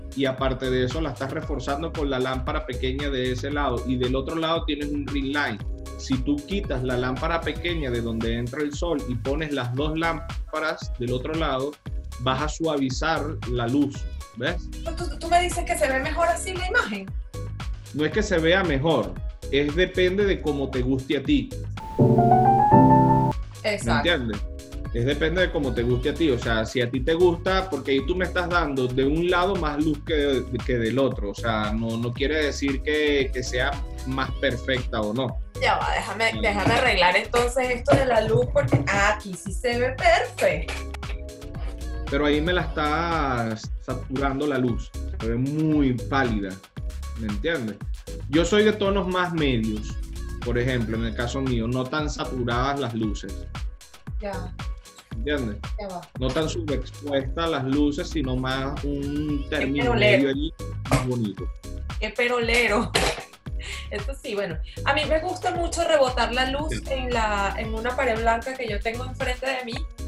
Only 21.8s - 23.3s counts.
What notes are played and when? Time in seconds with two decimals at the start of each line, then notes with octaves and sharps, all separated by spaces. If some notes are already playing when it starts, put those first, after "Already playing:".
Already playing: A5
21.99 C2 A#2 F#3 A3
22.18 F5
22.31 F#5
22.45 G5
22.58 G#5
22.71 C2 C3 E3 G3 A5
22.90 A5
23.08 A5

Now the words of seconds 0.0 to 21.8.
y aparte de eso la estás reforzando con la lámpara pequeña de ese lado y del otro lado tienes un ring light. Si tú quitas la lámpara pequeña de donde entra el sol y pones las dos lámparas del otro lado, vas a suavizar la luz, ¿ves? ¿Tú, tú me dices que se ve mejor así la imagen. No es que se vea mejor, es depende de cómo te guste a ti,